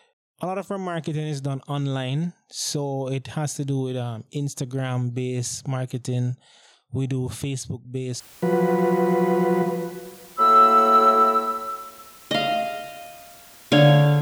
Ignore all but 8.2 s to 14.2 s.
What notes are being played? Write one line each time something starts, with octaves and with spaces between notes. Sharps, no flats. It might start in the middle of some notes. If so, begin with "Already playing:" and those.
F3 F#3 B4
A2 F#3 A#3 B5 E6
D#5 F5
D3 C#5 F5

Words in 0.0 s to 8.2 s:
a lot of our marketing is done online. So it has to do with um, Instagram based marketing. We do Facebook based.